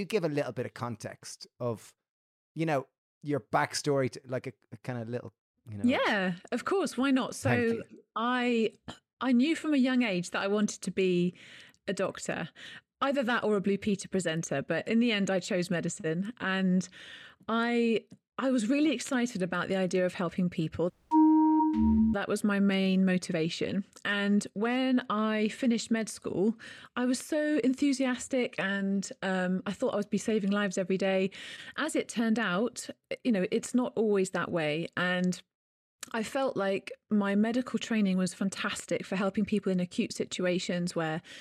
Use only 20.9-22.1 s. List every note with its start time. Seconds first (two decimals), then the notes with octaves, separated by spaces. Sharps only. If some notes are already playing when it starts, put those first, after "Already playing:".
21.13 D#4
21.76 D2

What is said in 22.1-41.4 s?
That was my main motivation. And when I finished med school, I was so enthusiastic and um, I thought I would be saving lives every day. As it turned out, you know, it's not always that way. And I felt like my medical training was fantastic for helping people in acute situations where